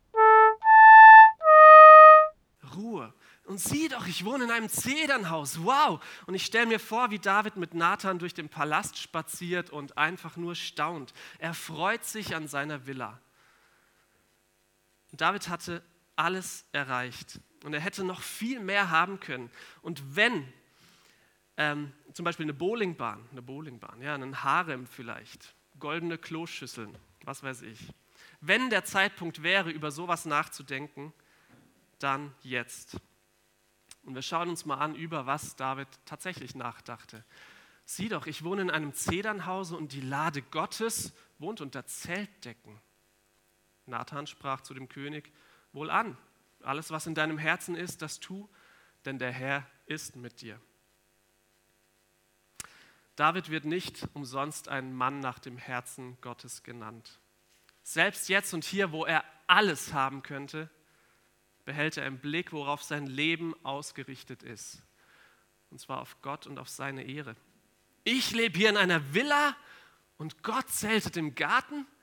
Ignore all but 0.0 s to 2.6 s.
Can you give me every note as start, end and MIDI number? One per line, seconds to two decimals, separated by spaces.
0.17 0.49 69
0.65 1.26 81
1.43 2.25 75